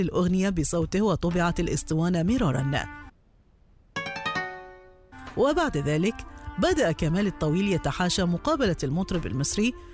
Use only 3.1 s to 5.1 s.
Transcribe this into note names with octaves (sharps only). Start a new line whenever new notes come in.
C#5
G5
A5
D#5
F#4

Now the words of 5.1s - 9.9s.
وبعد ذلك بدأ كمال الطويل يتحاشى مقابلة المطرب المصري